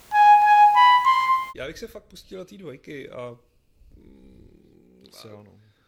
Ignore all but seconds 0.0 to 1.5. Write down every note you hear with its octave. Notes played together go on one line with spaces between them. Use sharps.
G#5
G#5
B5
C6